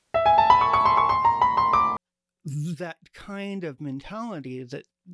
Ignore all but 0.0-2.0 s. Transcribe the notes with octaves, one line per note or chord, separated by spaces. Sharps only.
E5
G#5
A5
B5
C#6
C#6
C6
C#6
C6
A#5
B5
C6
D6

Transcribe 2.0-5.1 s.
that kind of mentality that